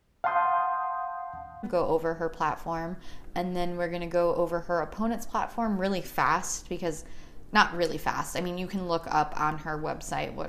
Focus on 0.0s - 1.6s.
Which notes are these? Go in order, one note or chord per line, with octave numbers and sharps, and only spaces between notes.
F5 F#5 A5 C6 D#6 G6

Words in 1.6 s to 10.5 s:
of go over her platform, and then we're gonna go over her opponent's platform really fast because. Not really fast. I mean, you can look up on her website what